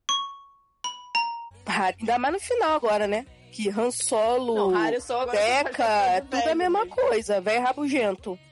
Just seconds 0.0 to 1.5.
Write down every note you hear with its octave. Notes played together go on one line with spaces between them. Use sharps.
C#6
B5
A#5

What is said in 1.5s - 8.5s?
Ah, Ainda mais no final agora, né? Que Han Solo, Não, Harrison agora Deca, é tudo a mesma mesmo. coisa. Velho rabugento.